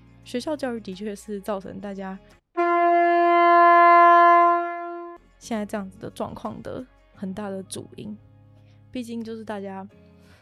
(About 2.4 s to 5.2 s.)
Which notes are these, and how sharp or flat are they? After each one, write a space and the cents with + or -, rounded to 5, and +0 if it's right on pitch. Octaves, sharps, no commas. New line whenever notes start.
F4 -25